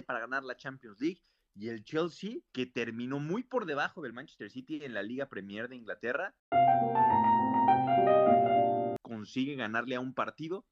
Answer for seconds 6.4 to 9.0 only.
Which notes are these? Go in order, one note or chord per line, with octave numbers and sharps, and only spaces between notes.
C3 F5
G5
A#3
A5
A2 A#5
A#5
C4
A#5
C3 G5
F5
G3
D#5
A#2 F5
F5
D4